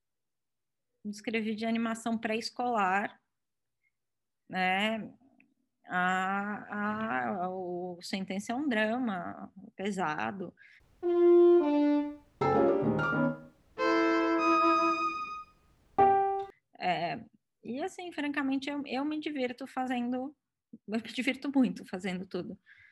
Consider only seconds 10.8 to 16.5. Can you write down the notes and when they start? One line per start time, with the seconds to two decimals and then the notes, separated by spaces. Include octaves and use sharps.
11.04 F4
11.60 D4
12.41 F#1 A4 G5 G#5 E6 C7
12.53 G#3 A#3 C#4 F4 G4 G#4
12.67 G3 A#3 D4 G4
12.82 D#1 D#3 G#3
12.99 D6 F6
13.12 D#3 B3 C#4
13.78 E4 A4 C5
14.40 D#6
15.98 G4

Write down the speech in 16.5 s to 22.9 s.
É, e assim, francamente, eu, eu me divirto fazendo, eu me divirto muito fazendo tudo.